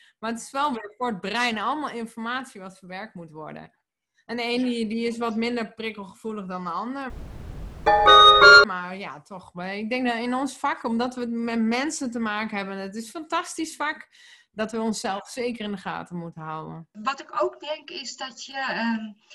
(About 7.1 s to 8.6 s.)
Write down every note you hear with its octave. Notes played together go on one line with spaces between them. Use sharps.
A4 D#5 G#5
G#4 C5 E5 D#6
G4 G#4 D5 F6